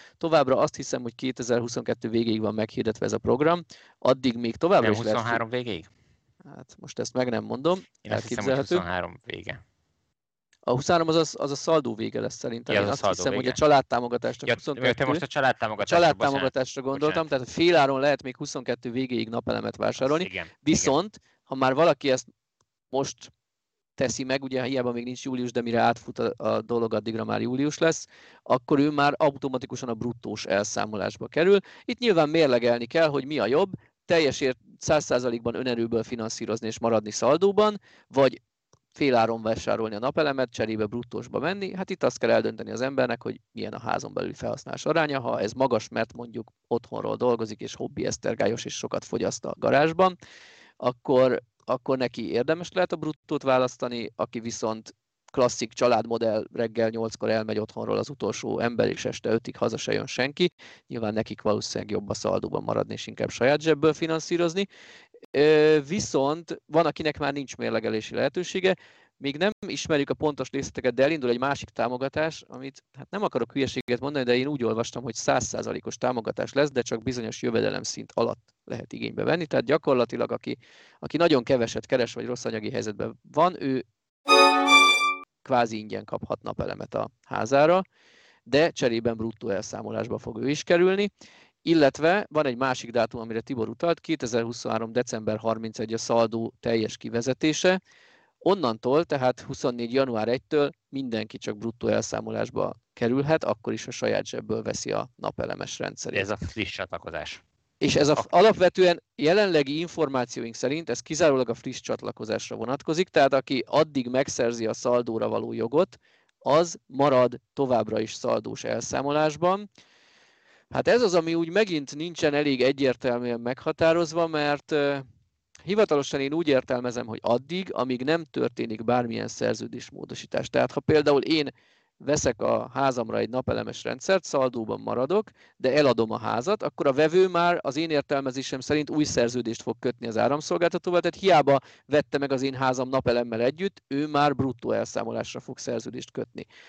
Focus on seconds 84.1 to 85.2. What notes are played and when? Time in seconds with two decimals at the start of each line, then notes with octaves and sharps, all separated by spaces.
84.28 C#4 F#4 A4 D#6
84.69 D6